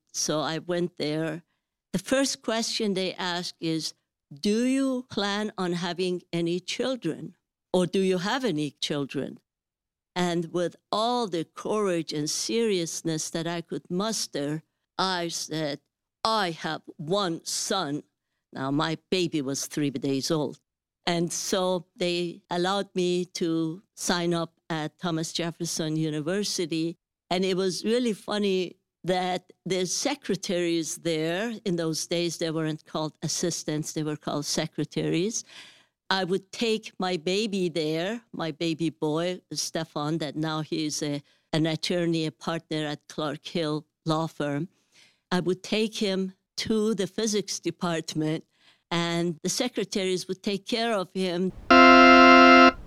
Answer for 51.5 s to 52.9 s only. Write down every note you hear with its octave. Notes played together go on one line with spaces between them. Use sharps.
C4 F4 E5 F5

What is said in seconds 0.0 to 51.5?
So I went there. The first question they ask is, do you plan on having any children? Or do you have any children? And with all the courage and seriousness that I could muster, I said, I have one son. Now, my baby was three days old. And so they allowed me to sign up at Thomas Jefferson University. And it was really funny that the secretaries there, in those days, they weren't called assistants, they were called secretaries. I would take my baby there, my baby boy, Stefan, that now he's a, an attorney, a partner at Clark Hill Law Firm. I would take him to the physics department and the secretaries would take care of him.